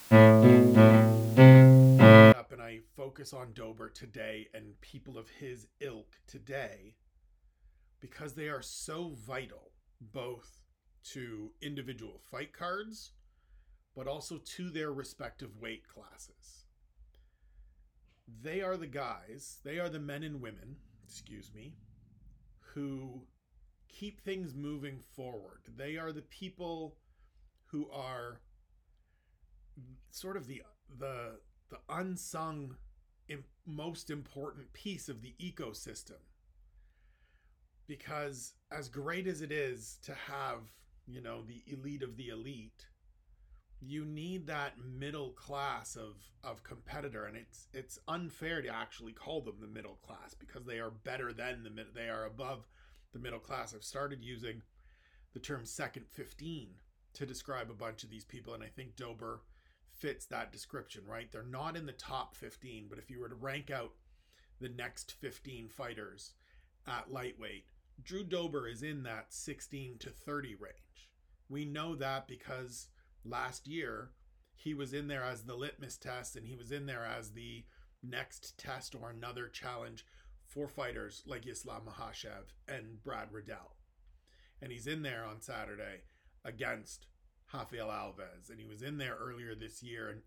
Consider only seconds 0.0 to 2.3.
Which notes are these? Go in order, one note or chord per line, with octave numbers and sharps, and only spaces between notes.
A2
B2
A2
C3
A2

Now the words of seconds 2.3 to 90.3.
up and I focus on Dober today and people of his ilk today because they are so vital both to individual fight cards, but also to their respective weight classes. They are the guys, they are the men and women, excuse me, who keep things moving forward. They are the people who are sort of the the the unsung most important piece of the ecosystem because as great as it is to have you know the elite of the elite you need that middle class of of competitor and it's it's unfair to actually call them the middle class because they are better than the they are above the middle class. I've started using the term second 15 to describe a bunch of these people and i think dober fits that description right? They're not in the top 15 but if you were to rank out the next 15 fighters at lightweight drew dober is in that 16 to 30 range. We know that because last year, he was in there as the litmus test and he was in there as the next test or another challenge for fighters like Islam Makhachev and Brad Riddell. And he's in there on Saturday against Rafael Alves. And he was in there earlier this year and,